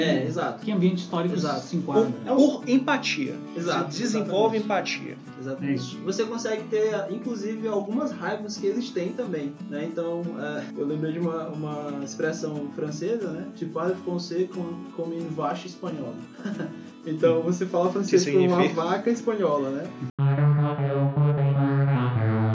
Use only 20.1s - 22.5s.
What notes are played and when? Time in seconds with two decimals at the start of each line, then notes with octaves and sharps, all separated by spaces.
20.19 C#3
20.38 D3
20.58 D3
20.78 C#3
21.16 D3
21.37 C#3
21.56 C#3
21.87 C#3
21.95 B2
22.15 A2